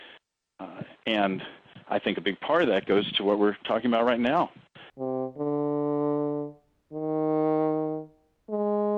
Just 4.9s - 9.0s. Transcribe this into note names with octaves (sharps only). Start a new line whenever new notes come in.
C3
D3
D#3
G#3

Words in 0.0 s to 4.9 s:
Uh, and I think a big part of that goes to what we're talking about right now.